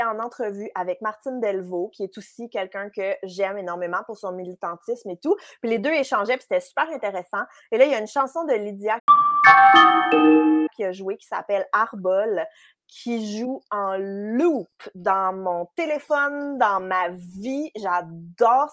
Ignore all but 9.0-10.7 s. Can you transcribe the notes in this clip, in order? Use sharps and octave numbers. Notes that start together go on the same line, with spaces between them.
D6
G5 C#6 E6 G6 A6 C#7
E4 F#5 D#6 A6 G7
D#4 A#4 E7